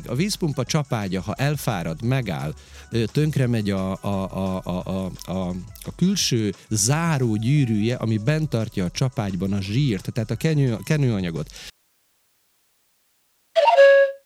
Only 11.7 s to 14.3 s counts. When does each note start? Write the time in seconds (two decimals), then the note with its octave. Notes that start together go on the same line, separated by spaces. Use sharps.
13.56 E5
13.61 D5
13.66 A#5
13.71 F5
13.76 C#5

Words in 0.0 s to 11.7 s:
A vízpumpa csapágya, ha elfárad, megáll, tönkre megy a, a, a, a, a, a külső záró gyűrűje, ami bent tartja a csapágyban a zsírt, tehát a kenő, kenőanyagot.